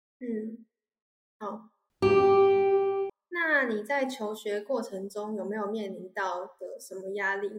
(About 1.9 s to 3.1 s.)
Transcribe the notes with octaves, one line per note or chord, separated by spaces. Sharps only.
G4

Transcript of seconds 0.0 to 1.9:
嗯，好，